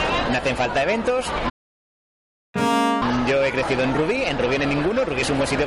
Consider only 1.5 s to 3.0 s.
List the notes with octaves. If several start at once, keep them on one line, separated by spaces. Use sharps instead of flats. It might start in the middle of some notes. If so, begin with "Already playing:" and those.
G#3 A#3 C#4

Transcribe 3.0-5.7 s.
yo he crecido en Rubí, en Rubí no hay ninguno, Rubí es un buen sitio